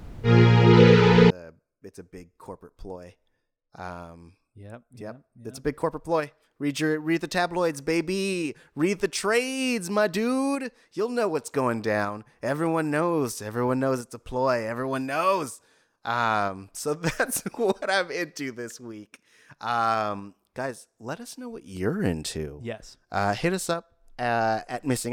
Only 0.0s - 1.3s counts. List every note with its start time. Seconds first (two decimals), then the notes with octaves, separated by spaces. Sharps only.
0.22 A#2 F3 G#4 A#4
0.68 A4 B4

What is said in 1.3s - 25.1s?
a it's a big corporate ploy. Um, yep, Yep, it's a big corporate ploy. Read your read the tabloids, baby. Read the trades, my dude. You'll know what's going down. Everyone knows. Everyone knows it's a ploy. Everyone knows. Um, so that's what I'm into this week. Um, guys, let us know what you're into. Yes. Uh, hit us up uh, at Missing